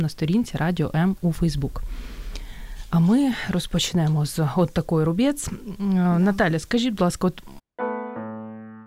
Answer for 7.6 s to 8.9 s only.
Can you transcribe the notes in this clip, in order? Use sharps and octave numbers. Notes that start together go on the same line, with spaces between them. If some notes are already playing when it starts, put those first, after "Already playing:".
A3 B3 B4
A2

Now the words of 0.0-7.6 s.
на сторінці Радіо М у Фейсбук. А ми розпочнемо з от такої рубець. Наталя, скажіть, будь ласка, от